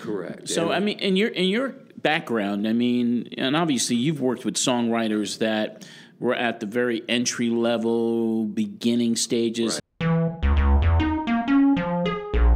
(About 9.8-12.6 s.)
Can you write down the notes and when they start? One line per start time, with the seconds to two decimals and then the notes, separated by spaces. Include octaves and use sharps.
10.01 E3
10.43 C#2
10.56 C#2
10.82 E2
11.00 D#4
11.27 A#3
11.48 C#4
11.77 F3
12.06 G#4
12.34 A#1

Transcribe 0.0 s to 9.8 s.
correct. So And- I mean, in your in your background, I mean, and obviously you've worked with songwriters that were at the very entry level, beginning stages, Right.